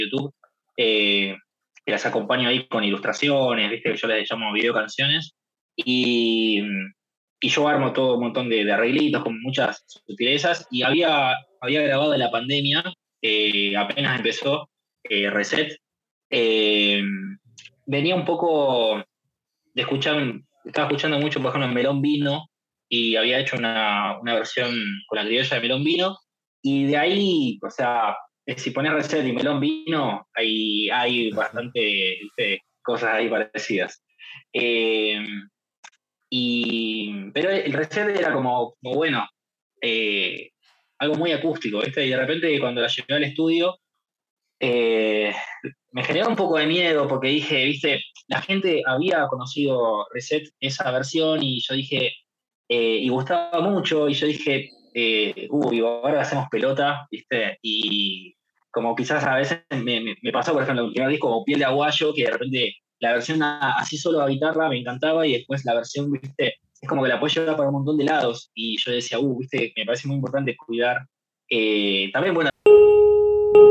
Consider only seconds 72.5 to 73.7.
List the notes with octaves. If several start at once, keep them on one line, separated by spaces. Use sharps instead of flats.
G#4
G#4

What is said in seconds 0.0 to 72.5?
YouTube eh, que las acompaño ahí con ilustraciones, ¿viste? Yo les llamo video canciones. Y, y yo armo todo un montón de, de arreglitos con muchas sutilezas. Y había, había grabado en la pandemia, eh, apenas empezó eh, Reset. eh, venía un poco de escuchar, estaba escuchando mucho, por ejemplo, Melón Vino, y había hecho una, una versión con la criolla de Melón Vino, y de ahí, o sea, si pones Reset y Melón Vino, hay, hay bastante cosas ahí parecidas. Eh, y, pero el Reset era como, como bueno, eh, algo muy acústico, ¿viste? Y de repente cuando la llevé al estudio, eh, me generó un poco de miedo porque dije, viste, la gente había conocido Reset esa versión y yo dije, eh, y gustaba mucho, y yo dije, eh, uy, ahora hacemos pelota, viste, y como quizás a veces me, me- pasó, por ejemplo, el primer disco como Piel de Aguayo, que de repente la versión así solo a guitarra me encantaba y después la versión, viste, es como que la puedo llevar para un montón de lados y yo decía, uh, viste, me parece muy importante cuidar. eh, también, bueno,